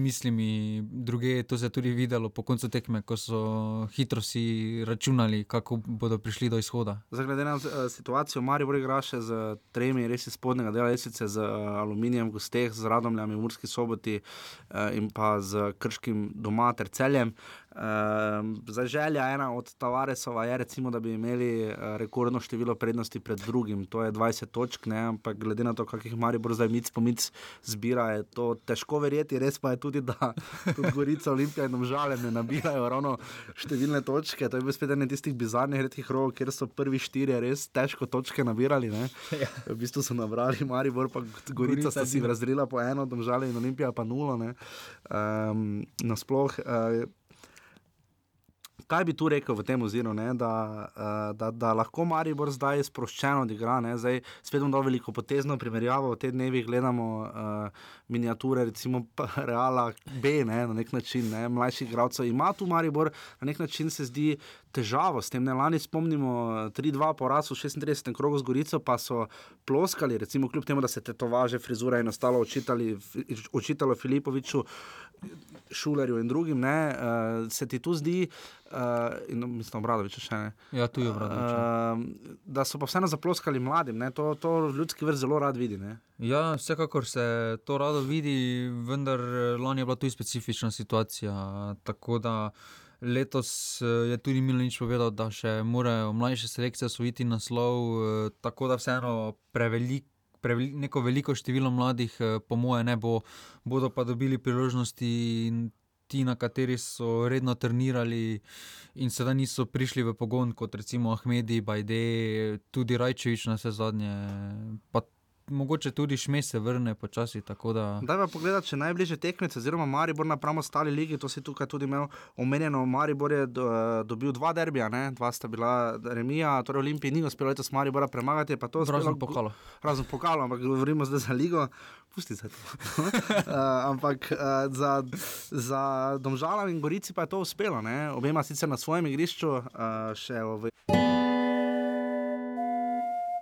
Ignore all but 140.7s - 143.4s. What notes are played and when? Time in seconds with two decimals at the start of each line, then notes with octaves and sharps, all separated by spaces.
140.89 B3 G#4 D5
142.57 F5